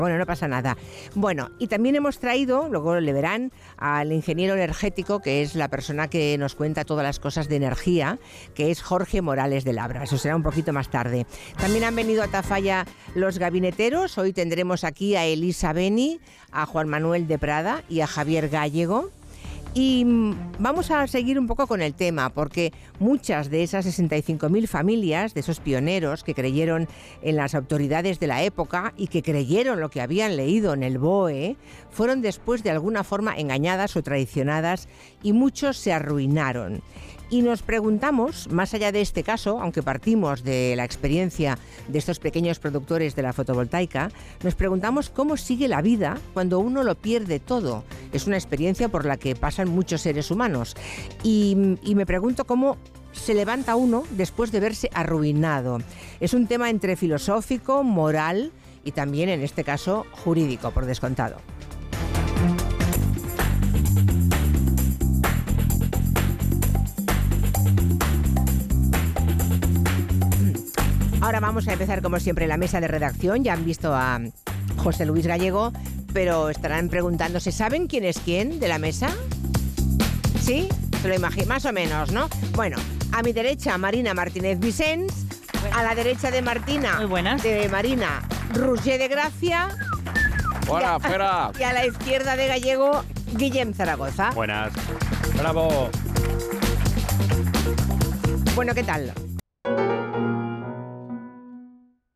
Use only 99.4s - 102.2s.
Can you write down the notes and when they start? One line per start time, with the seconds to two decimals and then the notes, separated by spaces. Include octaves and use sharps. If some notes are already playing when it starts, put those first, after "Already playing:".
99.65 A#2 G3 B3 B4 C#5
99.77 G4 A4
99.89 G#4 A#4
100.13 A#2 G3 B3 G#4 A#4
100.62 B2 F#3 B3
101.09 B3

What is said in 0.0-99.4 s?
Bueno, no pasa nada. Bueno, y también hemos traído, luego le verán, al ingeniero energético, que es la persona que nos cuenta todas las cosas de energía, que es Jorge Morales de Labra. Eso será un poquito más tarde. También han venido a Tafalla los gabineteros. Hoy tendremos aquí a Elisa Beni, a Juan Manuel de Prada y a Javier Gallego. Y mm, vamos a seguir un poco con el tema, porque muchas de esas 65.000 familias, de esos pioneros que creyeron en las autoridades de la época y que creyeron lo que habían leído en el BOE, fueron después de alguna forma engañadas o traicionadas y muchos se arruinaron. Y nos preguntamos, más allá de este caso, aunque partimos de la experiencia de estos pequeños productores de la fotovoltaica, nos preguntamos cómo sigue la vida cuando uno lo pierde todo. Es una experiencia por la que pasan muchos seres humanos. Y, me pregunto cómo se levanta uno después de verse arruinado. Es un tema entre filosófico, moral y también, en este caso, jurídico, por descontado. Ahora vamos a empezar como siempre la mesa de redacción. Ya han visto a José Luis Gallego, pero estarán preguntándose, ¿saben quién es quién de la mesa? ¿Sí? Se lo imagino, más o menos, ¿no? Bueno, a mi derecha Marina Martínez Vicens, a la derecha de Martina, Muy buenas. de Marina, Roger de Gracia. Hola, espera. Y a la izquierda de Gallego, Guillem Zaragoza. Buenas. Bravo. Bueno, ¿qué tal?